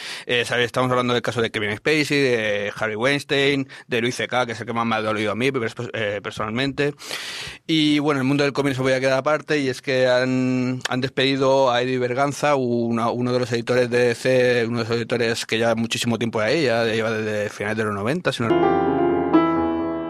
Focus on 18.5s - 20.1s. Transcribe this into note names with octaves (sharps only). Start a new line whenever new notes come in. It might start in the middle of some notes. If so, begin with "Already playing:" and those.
Already playing: F2 C#3 E3 E4 F4
F2 G4
C#3
F4
F2
E3 E4
E2
E2